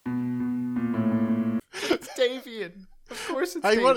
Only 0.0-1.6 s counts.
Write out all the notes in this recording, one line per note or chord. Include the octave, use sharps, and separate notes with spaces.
B2
B2
A#2
A2
A#2
A#2